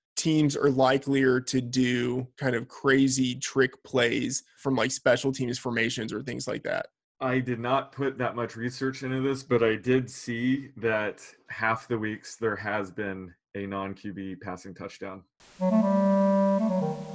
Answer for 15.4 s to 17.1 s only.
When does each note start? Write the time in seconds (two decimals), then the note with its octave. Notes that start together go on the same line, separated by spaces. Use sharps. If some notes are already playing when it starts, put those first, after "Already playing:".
15.61 F#3
15.71 A3
15.82 G3
16.59 A3
16.69 F#3
16.81 D#3